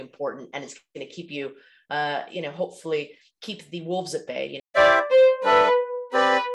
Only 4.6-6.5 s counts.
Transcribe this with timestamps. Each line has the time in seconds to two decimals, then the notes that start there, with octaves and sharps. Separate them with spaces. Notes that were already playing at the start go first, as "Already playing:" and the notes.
4.75 E4 G4 C5 D5 E5
5.10 C5
5.44 G3 D4 A4 B4 E5
6.13 C4 G4 B4 D5